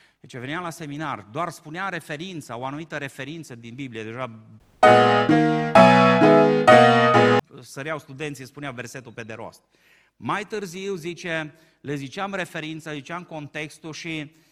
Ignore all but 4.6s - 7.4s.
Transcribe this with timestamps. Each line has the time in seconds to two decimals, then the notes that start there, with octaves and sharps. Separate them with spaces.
4.83 A#2 G#3 B3 D#5 F#5
5.29 D#3 A#3
5.75 B2 F#3 B3 E5 G#5
6.21 D#3 G#3 B3
6.67 B2 A#3 D#5 F#5
7.14 A#2 G#3 B3